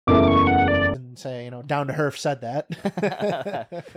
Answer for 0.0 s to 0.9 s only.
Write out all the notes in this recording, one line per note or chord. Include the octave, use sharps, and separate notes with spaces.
F#1 E2 C#3 E3 A3 D6
C#6
F#5
D5